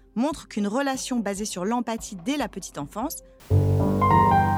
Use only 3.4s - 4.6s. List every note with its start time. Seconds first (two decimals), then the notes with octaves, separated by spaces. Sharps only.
3.50 G1
3.80 G2
4.01 C6
4.10 E2 A#5
4.31 G5